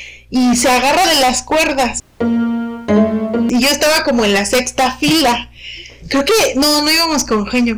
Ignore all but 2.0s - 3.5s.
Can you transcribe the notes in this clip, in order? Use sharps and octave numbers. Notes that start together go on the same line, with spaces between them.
A#3
G#3
A3
A#3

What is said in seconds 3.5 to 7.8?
Y yo estaba como en la sexta fila. Creo que no, no íbamos con genio.